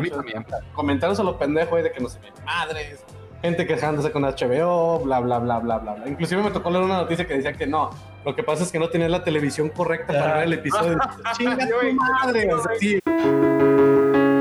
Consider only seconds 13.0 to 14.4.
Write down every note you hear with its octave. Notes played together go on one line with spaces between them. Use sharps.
E4
C#3
E4
C#3
C#3
C#3
C#4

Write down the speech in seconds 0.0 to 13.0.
A mí hecho. también. Comentarios a los pendejos güey, de que no se ven madres, gente quejándose con HBO, bla, bla, bla, bla, bla, bla. Inclusive me tocó leer una noticia que decía que no, lo que pasa es que no tenías la televisión correcta para ver el episodio. Chinga Güey, tu madre, o sea, sí,